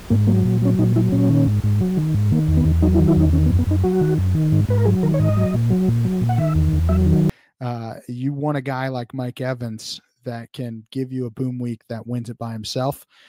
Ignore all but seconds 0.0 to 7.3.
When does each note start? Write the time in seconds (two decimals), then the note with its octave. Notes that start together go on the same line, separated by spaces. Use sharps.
0.10 G#2 A#3
0.27 F#3 A#3
0.45 A#2
0.62 F#3 C#4
0.79 A#2 D#4
0.96 F#3 E4
1.12 A#2 C#4
1.29 D#3
1.47 G#2
1.64 G#2
1.81 F#3
1.97 D#3
2.14 G#2
2.31 D#3 A#3
2.48 E2
2.57 B3
2.65 E2
2.82 F#3 D#4
2.95 E4
2.99 D#3
3.08 E4
3.16 E2 D#4
3.33 D#3 C#4
3.46 B3
3.50 F#2
3.59 B3
3.67 F#2 D#4
3.83 F#3 F#4
4.01 D#3
4.18 F#2
4.35 D#3
4.52 G#2
4.69 G#2 B4
4.78 A#4
4.85 F#3 G#4
5.03 D#3 A#4
5.14 C#5
5.19 G#2 D#5
5.37 F#3
5.54 A#2
5.70 F#3
5.88 A#2
6.05 F#3
6.21 A#2
6.29 F#5
6.38 D#3 E5
6.55 E2
6.73 E2
6.89 F#3 E5
7.06 D#3